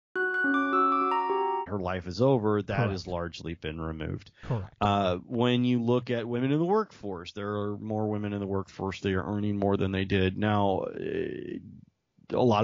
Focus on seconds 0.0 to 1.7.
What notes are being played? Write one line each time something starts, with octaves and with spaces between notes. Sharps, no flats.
F#4 F#6
F#6
C#4
D6
F#4 E6
D6
F#4
A#5
G4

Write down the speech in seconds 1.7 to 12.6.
her life is over, that Correct. has largely been removed. Correct. Uh, when you look at women in the workforce, there are more women in the workforce. They are earning more than they did. Now, a lot